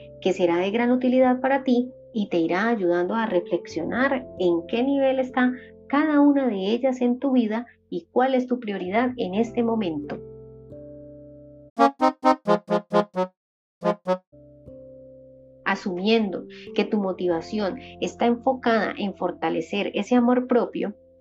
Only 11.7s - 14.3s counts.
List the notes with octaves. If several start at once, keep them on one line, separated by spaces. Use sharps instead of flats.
A#3 C#4
C4 D#4
C4 D#4
F3 G#3
F3 G#3
F3 G#3
F#3
F3 G#3
F#3